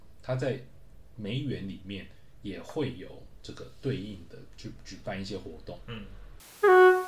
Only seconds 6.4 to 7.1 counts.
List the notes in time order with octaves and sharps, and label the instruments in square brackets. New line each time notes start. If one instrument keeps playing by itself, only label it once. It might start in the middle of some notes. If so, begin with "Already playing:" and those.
[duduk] G#4
F#4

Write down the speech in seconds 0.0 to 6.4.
它在梅园里面也会有这个对应的去举办一些活动，嗯，